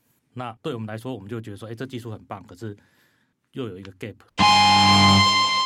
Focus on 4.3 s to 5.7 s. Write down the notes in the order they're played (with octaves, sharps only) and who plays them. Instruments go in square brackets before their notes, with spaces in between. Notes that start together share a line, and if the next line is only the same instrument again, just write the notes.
[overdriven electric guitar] G2 G#5 [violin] C6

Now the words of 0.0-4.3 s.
那对我们来说，我们就觉得说，哎，这技术很棒，可是 又有一个 gap。